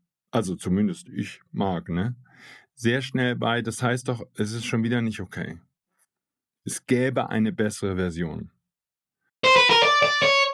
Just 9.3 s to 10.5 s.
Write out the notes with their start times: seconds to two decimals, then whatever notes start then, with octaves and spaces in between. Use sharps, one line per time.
9.44 C5
9.56 B4
9.70 A#4
9.83 D5
10.03 D5
10.23 C#5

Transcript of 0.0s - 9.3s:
also zumindest ich mag, ne? Sehr schnell bei, das heißt doch, es ist schon wieder nicht okay. Es gäbe eine bessere Version.